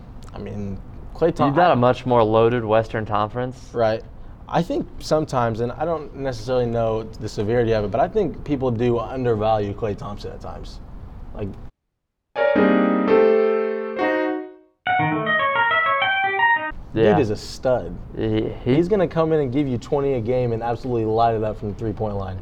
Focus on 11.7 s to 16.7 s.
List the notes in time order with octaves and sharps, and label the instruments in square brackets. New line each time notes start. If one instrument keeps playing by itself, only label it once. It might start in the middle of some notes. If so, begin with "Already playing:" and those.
[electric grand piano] A#4 C#5 D5 G#5
G3 A#3 C4 D4 D#4 G#4
A3 G4 A4 C5
D#4 F#4 C5
[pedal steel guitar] F#5
D#3
A3
D#5
C#5
A#4
E5
C#5
G5
G4
A#5
D#4